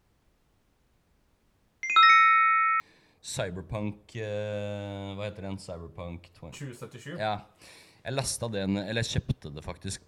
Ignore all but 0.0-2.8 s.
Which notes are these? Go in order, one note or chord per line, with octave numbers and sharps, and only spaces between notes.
C7
D#7
E6
A#6
C#7